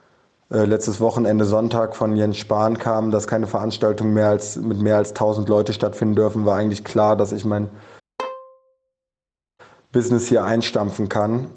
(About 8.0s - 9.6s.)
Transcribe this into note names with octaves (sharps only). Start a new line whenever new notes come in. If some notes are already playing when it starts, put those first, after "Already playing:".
C5